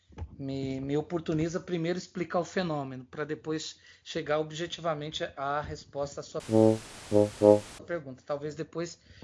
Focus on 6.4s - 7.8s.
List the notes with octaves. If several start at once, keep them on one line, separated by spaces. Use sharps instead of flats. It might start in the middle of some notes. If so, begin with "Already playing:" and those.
A2
G#2
G#2